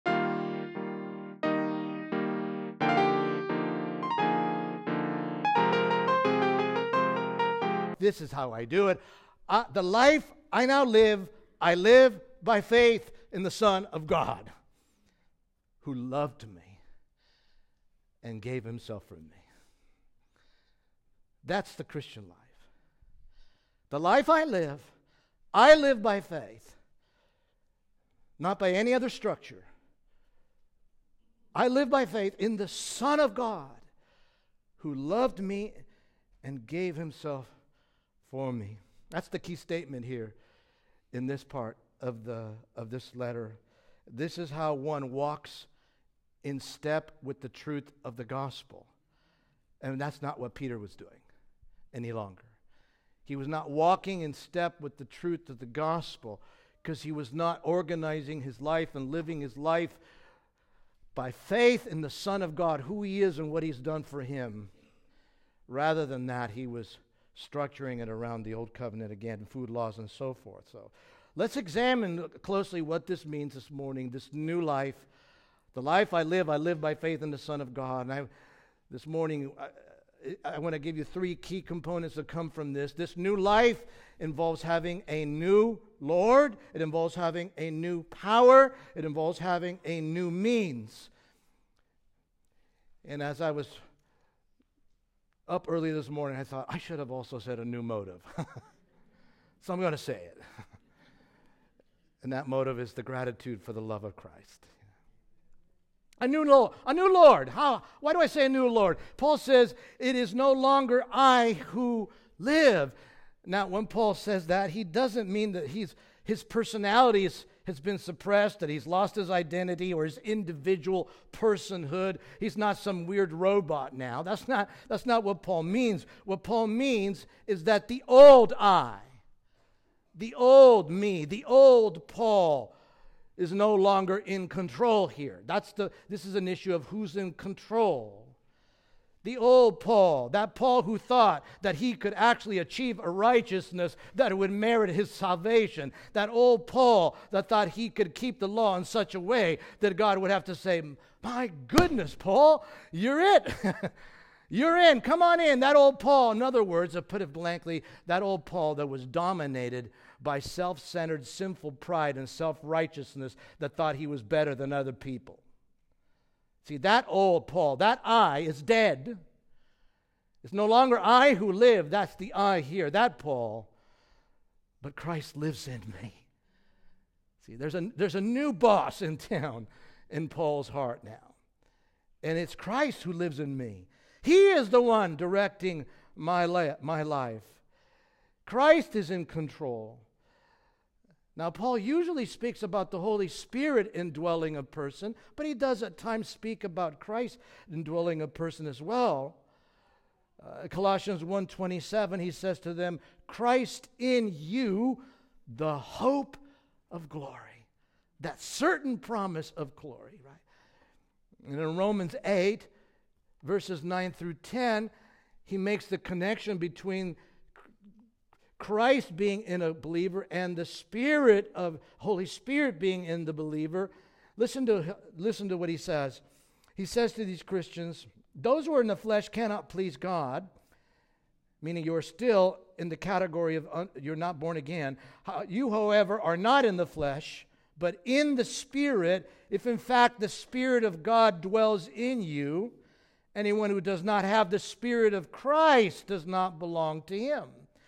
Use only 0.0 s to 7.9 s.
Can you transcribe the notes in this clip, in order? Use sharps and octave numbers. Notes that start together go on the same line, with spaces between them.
D#3 G3 A#3 F4 F5
D#3 G3 A#3
D#3 G3 A#3 D#4 D#5
D#3 G3 A#3
D3 F3 A#3 D#4 G5
F5
G4 G5
D3 F3 A#3 D#4
C6
A#5
D3 F3 A#3 D#4 G#4 G#5
D3 F3 A#3 D#4
G#5
C3 F3 G#3 C4 A#4 A#5
A#4 A#5
A#4 A#5
C5 C6
C3 F3 G#3 C4 G#4 G#5
G4 G5
G#4 G#5
A#4 A#5
C3 F3 G#3 C4 C5 C6
A#4 A#5
A#4 A#5
C3 F3 G#3 C4 G4 G5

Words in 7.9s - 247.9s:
This is how I do it. Uh, the life I now live, I live by faith in the Son of God who loved me and gave himself for me. That's the Christian life. The life I live, I live by faith, not by any other structure. I live by faith in the Son of God who loved me and gave himself for me. That's the key statement here in this part of, the, of this letter. This is how one walks in step with the truth of the gospel. And that's not what Peter was doing any longer. He was not walking in step with the truth of the gospel because he was not organizing his life and living his life by faith in the Son of God, who he is and what he's done for him. Rather than that, he was structuring it around the old covenant again, food laws and so forth. So let's examine closely what this means this morning, this new life. The life I live, I live by faith in the Son of God. And I, this morning, I, I want to give you three key components that come from this. This new life involves having a new Lord, it involves having a new power, it involves having a new means. And as I was up early this morning, I thought I should have also said a new motive. so I'm going to say it. and that motive is the gratitude for the love of Christ. A new Lord. A new Lord. How? Why do I say a new Lord? Paul says, It is no longer I who live. Now, when Paul says that, he doesn't mean that he's, his personality is, has been suppressed, that he's lost his identity or his individual personhood. He's not some weird robot now. That's not, that's not what Paul means. What Paul means is that the old I, the old me, the old Paul, is no longer in control here. That's the, this is an issue of who's in control. The old Paul, that Paul who thought that he could actually achieve a righteousness that would merit his salvation. That old Paul that thought he could keep the law in such a way that God would have to say, My goodness, Paul, you're it. You're in. Come on in. That old Paul, in other words, to put it blankly, that old Paul that was dominated by self centered, sinful pride and self righteousness that thought he was better than other people. See, that old Paul, that I is dead. It's no longer I who live. That's the I here, that Paul. But Christ lives in me. See, there's a, there's a new boss in town in Paul's heart now. And it's Christ who lives in me. He is the one directing my, la- my life. Christ is in control. Now, Paul usually speaks about the Holy Spirit indwelling a person, but he does at times speak about Christ indwelling a person as well. Uh, Colossians 1:27 he says to them, "Christ in you, the hope of glory." That certain promise of glory, right? And in Romans 8, verses 9 through 10, he makes the connection between Christ being in a believer and the Spirit of Holy Spirit being in the believer. Listen to, listen to what he says. He says to these Christians, Those who are in the flesh cannot please God, meaning you're still in the category of un, you're not born again. You, however, are not in the flesh, but in the Spirit, if in fact the Spirit of God dwells in you. Anyone who does not have the Spirit of Christ does not belong to him.